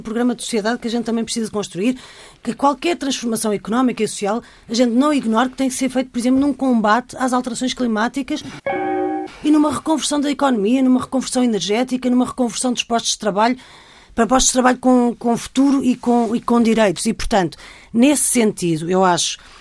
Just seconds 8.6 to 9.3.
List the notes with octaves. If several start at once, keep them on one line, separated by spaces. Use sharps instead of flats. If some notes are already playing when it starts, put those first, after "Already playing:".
D#4 F#4 C#5 G5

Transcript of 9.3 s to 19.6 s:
e numa reconversão da economia, numa reconversão energética, numa reconversão dos postos de trabalho para postos de trabalho com, com futuro e com, e com direitos. E, portanto, nesse sentido, eu acho